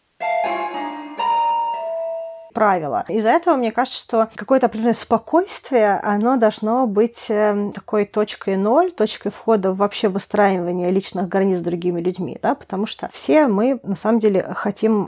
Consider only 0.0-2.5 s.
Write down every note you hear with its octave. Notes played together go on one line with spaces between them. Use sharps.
E5 F5 A5
E4 F4 C#5 G#5
D4 D#4
A#4 D5 A#5 B5
E5